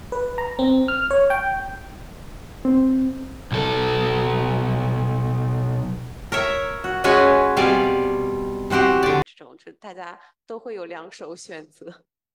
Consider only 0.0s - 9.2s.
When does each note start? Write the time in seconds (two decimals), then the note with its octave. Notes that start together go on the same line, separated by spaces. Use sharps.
0.12 B4
0.38 A#5
0.59 C4
0.88 F6
1.11 C#5
1.30 G5
2.65 C4
3.52 B1 A4
6.32 A#4 C#5 E5
6.84 F#4
7.04 G#3 C#4 F#4 B4 C#5 G#5
7.57 B2 G3 C4 D5 F5 G#5
8.70 E3 C4 F#4 G4 C5
9.03 D3 D5